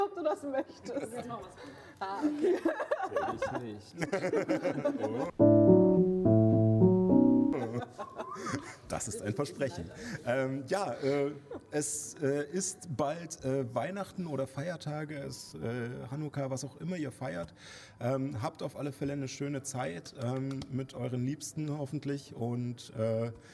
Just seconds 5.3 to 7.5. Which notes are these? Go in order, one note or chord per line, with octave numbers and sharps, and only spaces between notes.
A2 D4 E4
F#3
F#3
A2
A2
F#3
B2 C#4 D#4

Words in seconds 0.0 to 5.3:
ob du das möchtest. Jetzt noch was. Okay. Ich nicht.